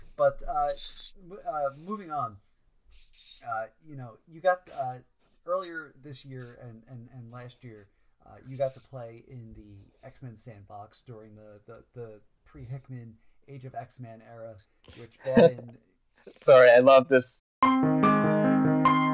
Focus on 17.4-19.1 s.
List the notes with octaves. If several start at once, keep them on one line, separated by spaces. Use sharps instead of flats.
C4 C6
D#3
G#3 D6
D#3
C4
D#3
C4 C6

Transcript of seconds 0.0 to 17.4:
but uh, uh, moving on. Uh, you know, you got uh, earlier this year and, and, and last year uh, you got to play in the X Men sandbox during the, the, the pre Hickman Age of X Man era, which brought in. Sorry, I love this.